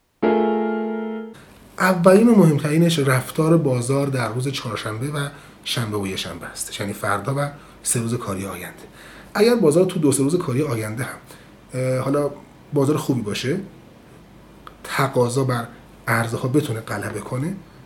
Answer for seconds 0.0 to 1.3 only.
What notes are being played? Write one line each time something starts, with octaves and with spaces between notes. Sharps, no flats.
A3 F4 G#4 A#4 E5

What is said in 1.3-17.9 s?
اولین و مهمترینش رفتار بازار در روز چهارشنبه و شنبه و یه شنبه هستش یعنی فردا و سه روز کاری آینده. اگر بازار تو دو سه روز کاری آینده هم حالا بازار خوبی باشه تقاضا بر ارزها بتونه غلبه کنه